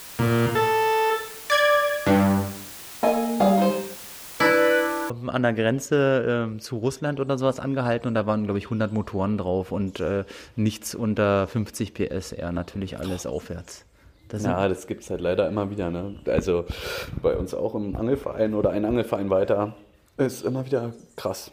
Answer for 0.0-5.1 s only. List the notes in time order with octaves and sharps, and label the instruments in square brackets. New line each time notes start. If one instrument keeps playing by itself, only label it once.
[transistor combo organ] A#2
A4
[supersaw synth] D5 G#6
G2
[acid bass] A#3 [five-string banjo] A4 D#5 G#5
[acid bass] G3 [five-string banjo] G#4 F5
[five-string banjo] D#4 C5
[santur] D4 [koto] E4 [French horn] B4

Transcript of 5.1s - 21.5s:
an der Grenze äh, zu Russland oder sowas angehalten und da waren glaube ich 100 Motoren drauf und äh, nichts unter 50 PS, eher natürlich alles aufwärts. Das ja, das gibt es halt leider immer wieder. Ne? Also bei uns auch im Angelverein oder ein Angelverein weiter ist immer wieder krass.